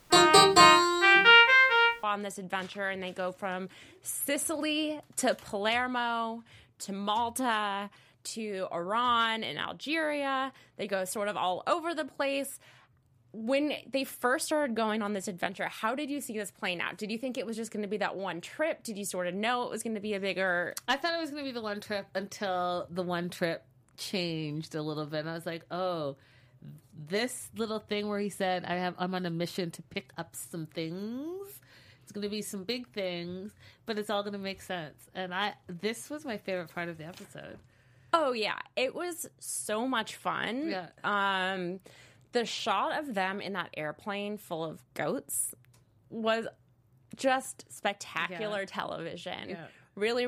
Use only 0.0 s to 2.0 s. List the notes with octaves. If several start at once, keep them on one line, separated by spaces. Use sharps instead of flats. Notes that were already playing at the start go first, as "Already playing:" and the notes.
D#4 F4
G4
D#4 F4
G4
A#4
C5
A#4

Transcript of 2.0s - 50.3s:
on this adventure and they go from Sicily to Palermo to Malta to Oran and Algeria. They go sort of all over the place when they first started going on this adventure, how did you see this playing out? Did you think it was just going to be that one trip? Did you sort of know it was going to be a bigger? I thought it was going to be the one trip until the one trip changed a little bit. And I was like, oh, this little thing where he said, I have, I'm on a mission to pick up some things. It's going to be some big things, but it's all going to make sense. And I, this was my favorite part of the episode. Oh yeah, it was so much fun. Yeah. Um, the shot of them in that airplane full of goats was just spectacular Yeah. television. Yeah. Really,